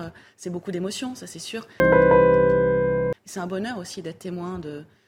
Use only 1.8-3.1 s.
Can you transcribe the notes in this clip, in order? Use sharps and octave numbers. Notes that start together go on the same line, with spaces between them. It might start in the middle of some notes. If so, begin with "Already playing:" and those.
Already playing: C2 C3 E3 G3 D#4 C5
B4
B4